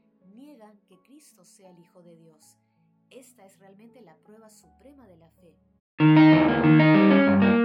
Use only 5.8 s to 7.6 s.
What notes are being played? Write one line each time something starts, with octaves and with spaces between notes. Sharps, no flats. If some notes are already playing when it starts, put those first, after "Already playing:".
D#3
D#4
E2
A#3
D#3
D#4
G3
C#4
G2
A#3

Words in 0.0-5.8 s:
niegan que Cristo sea el Hijo de Dios. Esta es realmente la prueba suprema de la fe.